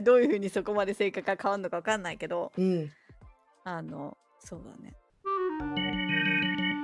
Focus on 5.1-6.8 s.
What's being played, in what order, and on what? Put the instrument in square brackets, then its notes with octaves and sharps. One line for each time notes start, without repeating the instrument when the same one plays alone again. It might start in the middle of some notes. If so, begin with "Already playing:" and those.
[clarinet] G4
F#4
D#4
[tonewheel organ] F#1 [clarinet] D4
[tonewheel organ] F#3
F#3
D#3
F#3
F#3
F#3